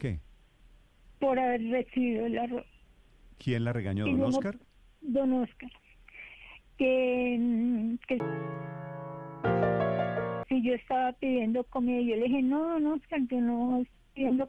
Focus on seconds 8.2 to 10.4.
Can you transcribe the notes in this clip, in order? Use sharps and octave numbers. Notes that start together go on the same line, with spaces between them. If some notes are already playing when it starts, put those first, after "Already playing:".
Already playing: C#3 E3 A4 C#5
A#2 F3 G4 A#4
A#4 D5
C#5 E5
D5 F5
A#4 D5